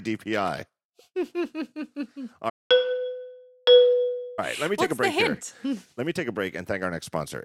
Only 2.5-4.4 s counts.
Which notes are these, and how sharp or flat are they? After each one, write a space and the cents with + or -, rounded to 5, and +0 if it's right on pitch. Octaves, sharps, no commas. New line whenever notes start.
B4 +30
B4 -5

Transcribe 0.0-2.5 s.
DPI. All